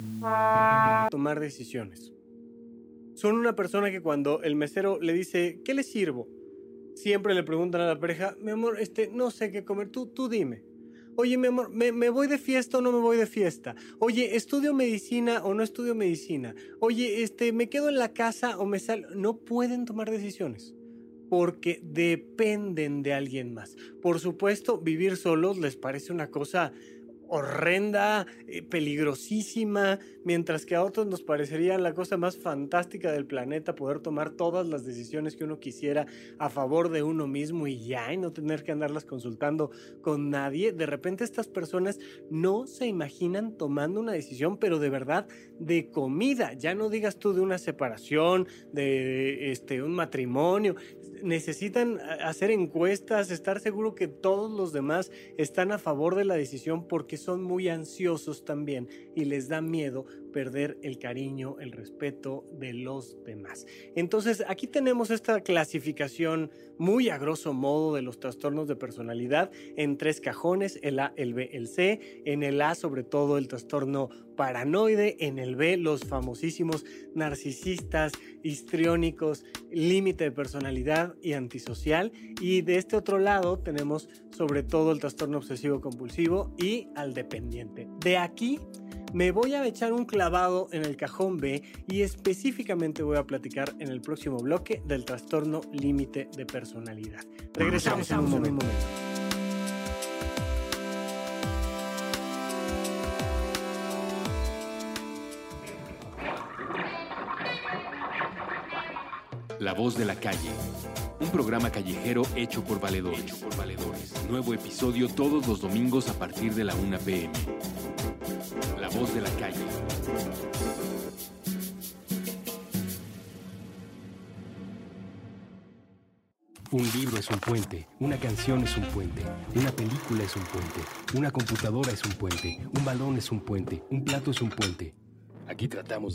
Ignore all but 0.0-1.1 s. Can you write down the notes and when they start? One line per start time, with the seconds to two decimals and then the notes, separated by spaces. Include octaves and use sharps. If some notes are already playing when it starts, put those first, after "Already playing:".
Already playing: A2
0.24 A3
0.55 A#2
0.71 C3
0.85 A#2